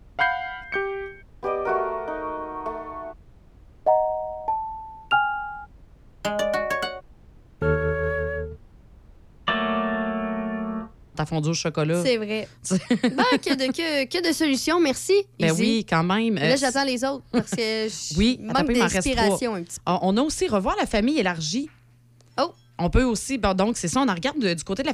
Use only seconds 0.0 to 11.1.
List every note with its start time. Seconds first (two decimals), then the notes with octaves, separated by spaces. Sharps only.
0.19 F5 F#5 B5 G6 C7
0.72 G4 G6 C#7
1.43 B3 G4 D5 D#5
1.65 A3 F#4 A#4
2.08 D#4
2.66 A3
3.86 D#5 F#5 A#5
4.48 A5
5.11 G5 G#5 F6 F7
6.25 G#3
6.39 D5
6.53 F#4
6.70 C#5
6.82 F#5
7.62 D#2 A4 C#5 F6
9.48 F#3 A3 A#3 D5